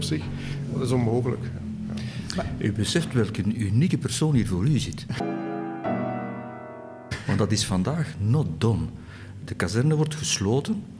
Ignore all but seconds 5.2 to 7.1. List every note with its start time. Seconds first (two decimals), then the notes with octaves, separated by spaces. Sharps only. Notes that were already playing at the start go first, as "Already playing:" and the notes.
Already playing: C#3 E3 G3 B3 F5 G5
5.84 B2 G3 A#3 D#4 E5 F#5